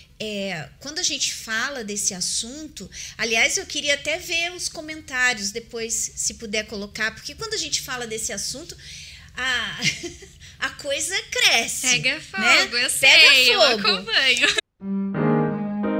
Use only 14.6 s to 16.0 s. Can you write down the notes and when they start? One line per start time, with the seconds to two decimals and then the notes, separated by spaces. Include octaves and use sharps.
14.81 G3
15.14 D#3 G#3 A#3 D4 G#4 C5
15.49 G#3
15.83 C4 D#4 A#4